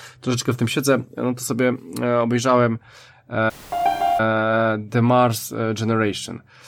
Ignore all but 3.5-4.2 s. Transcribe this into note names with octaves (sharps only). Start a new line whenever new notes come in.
F5
G5
F5